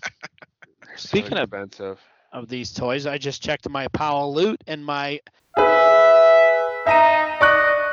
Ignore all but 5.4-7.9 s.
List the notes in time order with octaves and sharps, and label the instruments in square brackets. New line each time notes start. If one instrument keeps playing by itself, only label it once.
[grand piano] G#4 B4 [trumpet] E5
[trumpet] D#4 [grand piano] E5 A#5 D#7
[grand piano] D5 C#6 F#6 [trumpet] D#5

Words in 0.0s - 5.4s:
They're so Speaking of- expensive. Of these toys, I just checked my Powell loot, and my